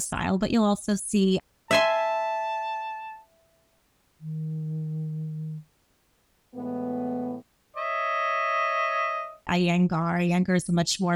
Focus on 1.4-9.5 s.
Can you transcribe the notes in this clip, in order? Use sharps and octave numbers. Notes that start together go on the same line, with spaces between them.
E5 G#5 A5 C6
D#3
A2 E3 G#3 B3
C#5 D#5 E5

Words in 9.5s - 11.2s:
Iyengar. Iyengar is much more